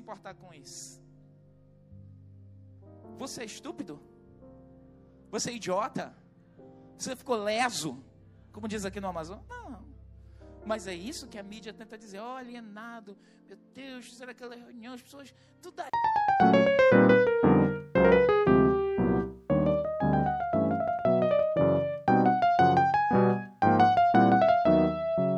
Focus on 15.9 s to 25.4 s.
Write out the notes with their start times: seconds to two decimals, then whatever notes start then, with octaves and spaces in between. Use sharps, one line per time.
15.93 A#5
16.04 A5
16.16 G#5
16.28 G5
16.40 A#2 F#3 A3 C#4 F#5
16.53 C#5
16.66 C#5
16.79 C5
16.92 A#2 G3 C4 D#4 B4
17.09 B4
17.27 A#4
17.43 F2 D3 G3 B3 D#4
17.95 C#2 C#3 F#3 C5
18.05 A#4
18.12 B4
18.29 G#4
18.46 D2 C3 F3 G#3 C4 G4
18.98 C2 A#2 F#3 B3 E4
19.50 D#2 D#3 G3 B3 D4 C#5
19.66 D5
19.85 D#5
20.00 D2 D3 G3 C4 G#5
20.13 G5
20.26 F#5
20.40 F5
20.53 G2 E3 A3 C#4 E5
20.71 F5
20.80 E5
20.88 F5
20.99 F5
21.05 B2 F#3 B3 E5
21.22 D#5
21.31 D5
21.39 D#5
21.56 F#2 C#3 E3 D5
22.08 B2 G3 C4 D#4 G5
22.26 F#5
22.42 F5
22.59 F#2 C#3 F3 F#5
22.77 G5
22.94 G#5
23.11 B2 G3 B3
23.62 G#2 F3 A#3 G5
23.80 F#5
23.97 F5
24.14 A#2 G3 C4 E4 F#5
24.32 F#5
24.42 E5
24.48 F5
24.65 D#2 D#3 F#3 B3 D#4 E5
25.17 C#3 F#3